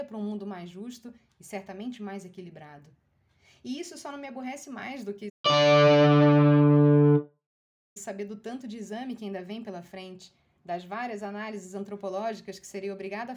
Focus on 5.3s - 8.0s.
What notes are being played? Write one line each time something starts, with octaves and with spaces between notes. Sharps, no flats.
D3 D5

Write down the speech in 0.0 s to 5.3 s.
para um mundo mais justo e certamente mais equilibrado. E isso só não me aborrece mais do que